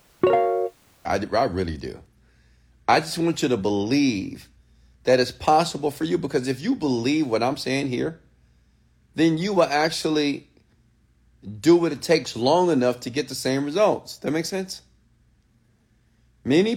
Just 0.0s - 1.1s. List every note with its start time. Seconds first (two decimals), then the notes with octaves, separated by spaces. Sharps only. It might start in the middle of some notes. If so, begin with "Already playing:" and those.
0.23 F#4
0.27 C#5
0.30 A#4
0.33 F5